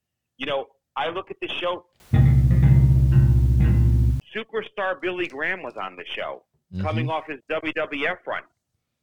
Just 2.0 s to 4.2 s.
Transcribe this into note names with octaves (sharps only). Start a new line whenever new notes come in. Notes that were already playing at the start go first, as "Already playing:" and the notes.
C2 A#2 D#3
D3
F3
C2 A#2 D3
C2 A#2
C2 A#2 D#3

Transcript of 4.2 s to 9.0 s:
Superstar Billy Graham was on the show, Mhm. coming off his WWF run.